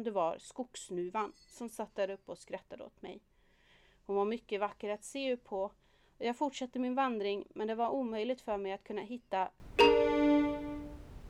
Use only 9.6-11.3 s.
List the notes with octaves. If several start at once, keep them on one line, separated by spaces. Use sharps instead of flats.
D4 G#4 A#4 A#5